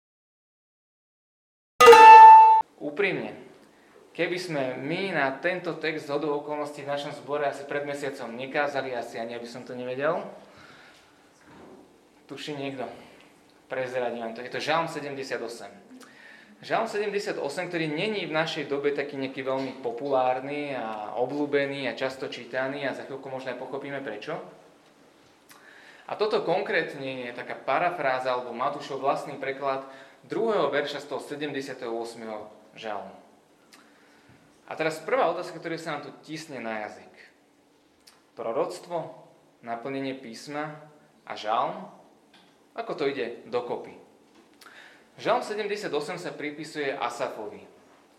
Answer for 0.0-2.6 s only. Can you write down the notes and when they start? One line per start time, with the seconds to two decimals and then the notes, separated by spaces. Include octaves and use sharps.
1.81 B3
1.86 A#4
1.92 A4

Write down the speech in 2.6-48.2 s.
Úprimne, keby sme my na tento text z okolností v našom zbore asi pred mesiacom nekázali, asi ani aby som to nevedel, tuší niekto. Prezradím vám to. Je to Žalm 78. Žalm 78, ktorý není v našej dobe taký nejaký veľmi populárny a obľúbený a často čítaný a za chvíľku možno aj pochopíme prečo. A toto konkrétne je taká parafráza alebo Matúšov vlastný preklad druhého verša z toho 78. žalmu. A teraz prvá otázka, ktorá sa nám tu tisne na jazyk. Proroctvo, naplnenie písma a žalm, ako to ide dokopy? Žalm 78 sa pripisuje Asafovi.